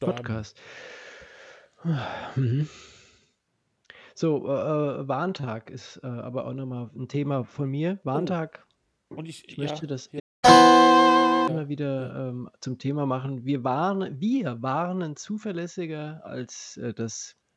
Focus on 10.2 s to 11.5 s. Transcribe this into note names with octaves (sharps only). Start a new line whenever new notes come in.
E3 B3 C5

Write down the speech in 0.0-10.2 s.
Podcasts. Mhm. So, äh, äh, Warntag ist äh, aber auch nochmal ein Thema von mir. Warntag, Und ich, ich möchte das ja.